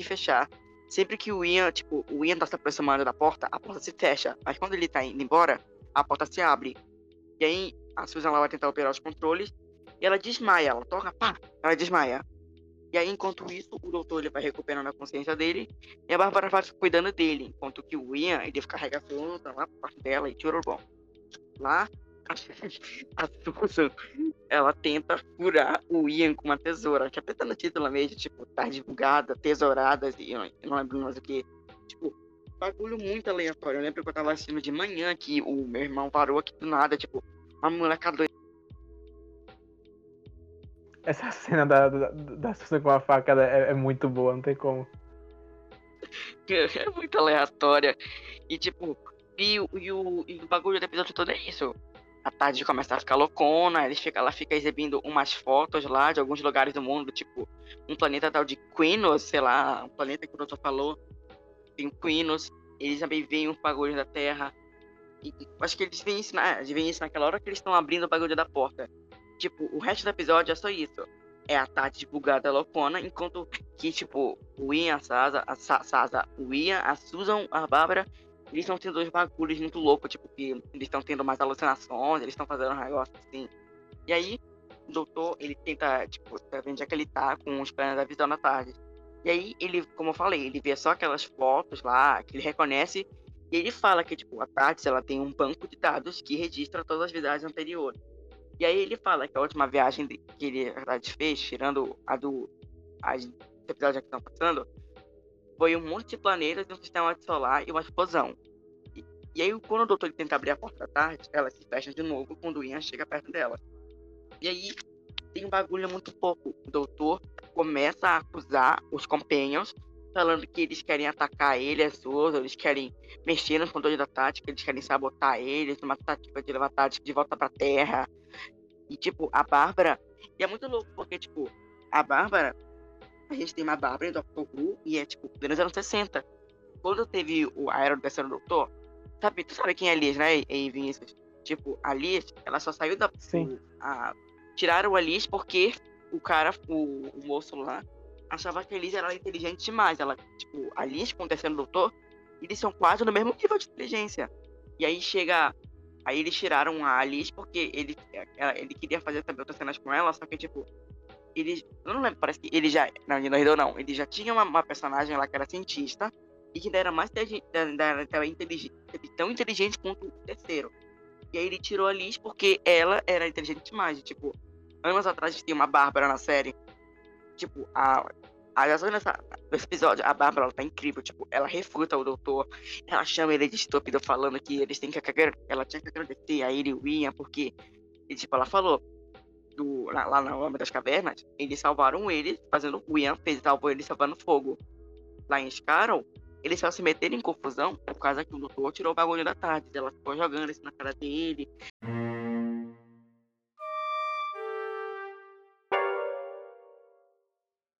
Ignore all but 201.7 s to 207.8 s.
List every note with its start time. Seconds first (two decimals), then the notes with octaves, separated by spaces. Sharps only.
201.84 A#2 A#3
203.60 D#5 D6
204.36 G4 A4
205.72 G4 A#4 B4 C#5 D5 F5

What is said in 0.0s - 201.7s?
e fechar. Sempre que o Ian, tipo, o Ian tá se aproximando da porta, a porta se fecha. Mas quando ele tá indo embora, a porta se abre. E aí a Susan ela vai tentar operar os controles e ela desmaia, ela toca, pá, ela desmaia. E aí, enquanto isso, o doutor ele vai recuperando a consciência dele e a Bárbara vai cuidando dele, enquanto que o Ian ele carrega a Susan lá por parte dela e tira bom. Lá, a, a Susan ela tenta furar o Ian com uma tesoura, que até no título mesmo, tipo, tá divulgada, tesouradas e eu não lembro mais o que. Tipo, bagulho muito aleatório. Eu lembro que eu tava assistindo de manhã que o meu irmão parou aqui do nada, tipo, uma molecada Essa cena da, da, da Susan com a faca é, é, muito boa, não tem como. É muito aleatória. E tipo, e, e, o, e o bagulho do episódio todo é isso. A tarde começa a ficar loucona, eles fica, ela fica exibindo umas fotos lá de alguns lugares do mundo, tipo, um planeta tal de Quinos, sei lá, um planeta que o doutor falou, pinguinos, eles também veem os bagulhos da Terra. E, acho que eles veem isso, veem isso naquela hora que eles estão abrindo o bagulho da porta. Tipo, o resto do episódio é só isso. É a Tati bugada loucona, enquanto que, tipo, o Ian, a Sasa, a Sasa, o Ian, a Susan, a Bárbara, eles estão tendo dois bagulhos muito loucos, tipo, que eles estão tendo mais alucinações, eles estão fazendo um negócio assim. E aí, o doutor, ele tenta, tipo, onde é que ele tá com os planos da visão da tarde. E aí, ele, como eu falei, ele vê só aquelas fotos lá, que ele reconhece, e ele fala que, tipo, a Tardes, ela tem um banco de dados que registra todas as viagens anteriores. E aí ele fala que a última viagem que ele, na verdade, fez, tirando a do... as episódios que estão passando, foi um monte de planetas e um sistema solar e uma explosão. E, e aí, quando o doutor tenta abrir a porta da tarde, ela se fecha de novo quando o Ian chega perto dela. E aí, tem um bagulho muito pouco. O doutor começa a acusar os companions, falando que eles querem atacar ele, as duas, eles querem mexer nos controles da tática, eles querem sabotar eles, uma tática de levar a tática de volta pra terra. E, tipo, a Bárbara. E é muito louco, porque, tipo, a Bárbara a gente tem uma Bárbara em Doctor Who e é tipo, nos anos 60. Quando teve o do Terceiro Doutor, sabe, tu sabe quem é a Liz, né, e Vinícius? Tipo, a Liz, ela só saiu da. Sim. A, tiraram a Liz porque o cara, o, o moço lá, achava que a Liz era inteligente demais. Ela, tipo, a Liz com o Terceiro Doutor, eles são quase no mesmo nível de inteligência. E aí chega. Aí eles tiraram a Alice porque ele, ele queria fazer também outras cenas com ela, só que, tipo, ele. Eu não lembro, parece que ele já. Não, ele não herdou, não. Ele já tinha uma, uma, personagem lá que era cientista e que era mais era, era inteligente, tão inteligente quanto o terceiro. E aí ele tirou a Liz porque ela era inteligente demais. Tipo, anos atrás tinha uma Bárbara na série. Tipo, a. Aliás, nessa, nesse episódio, a Bárbara ela tá incrível. Tipo, ela refuta o doutor. Ela chama ele de estúpido, falando que eles têm que. Ela tinha que agradecer a ele e o Ian, porque. E, tipo, ela falou: do, lá, lá na Homem das Cavernas, eles salvaram ele, fazendo o Ian fez salvou ele salvando fogo. Lá em Scarrow, eles só se meteram em confusão por causa que o doutor tirou o bagulho da tarde. Ela ficou jogando isso na cara dele.